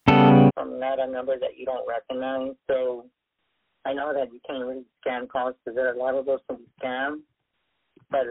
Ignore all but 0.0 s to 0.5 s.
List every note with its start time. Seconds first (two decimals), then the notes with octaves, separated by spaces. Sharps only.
0.08 C#3 G3 B3 A4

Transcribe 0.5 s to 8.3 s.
from not a number that you don't recognize. So I know that you can't really scam calls because there are a lot of those can be scams but